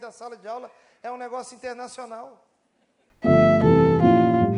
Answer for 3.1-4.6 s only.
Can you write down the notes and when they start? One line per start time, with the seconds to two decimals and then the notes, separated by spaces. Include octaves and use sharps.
3.24 G1 G2 F3 A3 E5
3.63 F1 F2 E3 G3 A4
4.02 A#2 F3 C#4 E4 F4 G4
4.40 A2 G3